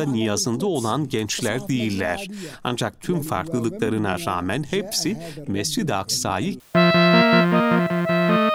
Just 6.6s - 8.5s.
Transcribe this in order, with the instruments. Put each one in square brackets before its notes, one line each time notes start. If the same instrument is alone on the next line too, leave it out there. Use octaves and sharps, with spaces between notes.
[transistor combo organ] F3 [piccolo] E5
[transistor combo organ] F3
A#3
F3
[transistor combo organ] A#3 [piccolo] D#5
[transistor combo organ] F3
[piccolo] E5
[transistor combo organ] F3
[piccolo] E5
[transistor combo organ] F3
[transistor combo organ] A3 [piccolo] D#5